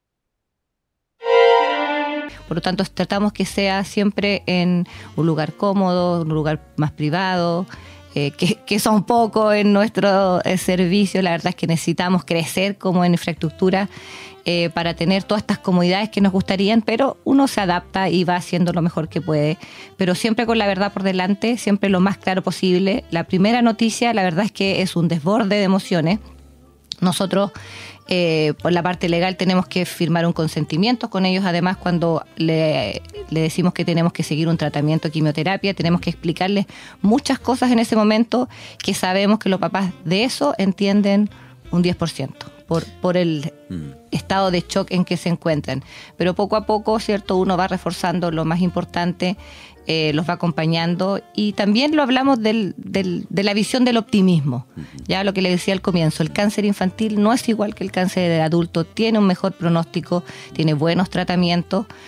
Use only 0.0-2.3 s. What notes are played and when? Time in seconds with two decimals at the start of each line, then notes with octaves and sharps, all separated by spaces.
1.24 A#4 C5 F5 G5 A#5 B5
1.65 D4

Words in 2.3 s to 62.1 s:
Por lo tanto, tratamos que sea siempre en un lugar cómodo, un lugar más privado, eh, que, que, son pocos en nuestro eh, servicio. La verdad es que necesitamos crecer como en infraestructura eh, para tener todas estas comodidades que nos gustarían, pero uno se adapta y va haciendo lo mejor que puede. Pero siempre con la verdad por delante, siempre lo más claro posible. La primera noticia, la verdad es que es un desborde de emociones. Nosotros eh, por la parte legal tenemos que firmar un consentimiento con ellos. Además, cuando le, decimos que tenemos que seguir un tratamiento de quimioterapia, tenemos que explicarles muchas cosas en ese momento que sabemos que los papás de eso entienden un 10% por, por el mm. estado de shock en que se encuentran. Pero poco a poco, ¿cierto? Uno va reforzando lo más importante, eh, los va acompañando y también lo hablamos del, del, de la visión del optimismo. Ya lo que le decía al comienzo, el cáncer infantil no es igual que el cáncer de adulto, tiene un mejor pronóstico, tiene buenos tratamientos.